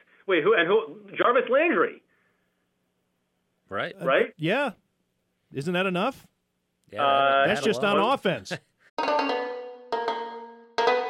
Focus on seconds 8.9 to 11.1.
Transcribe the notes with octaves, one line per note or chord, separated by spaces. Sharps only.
D#4
C#4
D4
C#4
B3
A#3
A#3
A#3
B3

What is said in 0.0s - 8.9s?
Wait, who and who? Jarvis Landry, Right? right? Yeah, isn't that enough? Yeah, Uh, That's just on offense.